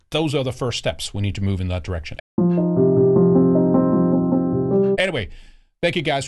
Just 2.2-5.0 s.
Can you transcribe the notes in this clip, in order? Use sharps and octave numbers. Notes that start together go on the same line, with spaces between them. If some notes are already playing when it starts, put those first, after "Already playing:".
F3
D#4
C3
C3
F3
C4
D#4
C4
F3
C4
C4
C3
G3